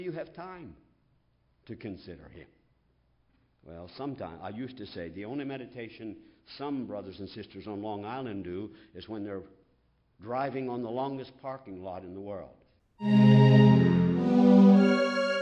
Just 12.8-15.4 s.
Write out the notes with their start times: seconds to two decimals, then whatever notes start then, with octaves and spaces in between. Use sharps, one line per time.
12.97 C3 G#3 A#5
13.62 F2
14.11 G3 B3
14.67 C#5 F6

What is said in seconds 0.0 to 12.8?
you have time to consider Him? Well, sometimes, I used to say, the only meditation some brothers and sisters on Long Island do is when they're driving on the longest parking lot in the world,